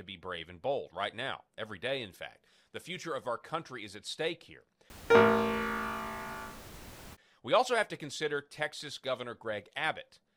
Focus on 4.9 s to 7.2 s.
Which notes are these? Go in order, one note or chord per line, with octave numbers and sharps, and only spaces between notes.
A1 A#4